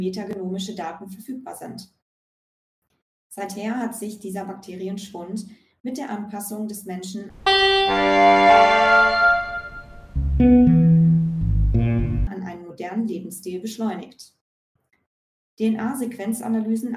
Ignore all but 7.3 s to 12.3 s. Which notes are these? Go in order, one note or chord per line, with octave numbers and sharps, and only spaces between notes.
G4
G2 D5 F5
A3 G5
F6
C#2
B3
E3
G#1
A#2
G1